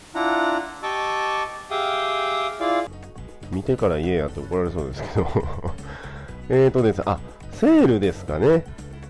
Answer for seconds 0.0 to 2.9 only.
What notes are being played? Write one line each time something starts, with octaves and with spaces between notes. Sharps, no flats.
D4 E4 F4 F#5 A#5
G4 D#5 A5 C#6 D6 E6
G4 G#4 E5 F5 G5 D#6
E4 F4 G#4 D5 F5